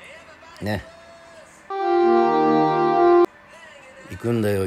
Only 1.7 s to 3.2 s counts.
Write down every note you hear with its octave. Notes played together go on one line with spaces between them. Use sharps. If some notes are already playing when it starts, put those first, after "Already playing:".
Already playing: G4
F4
A#3
D#3
A#3
F4
F4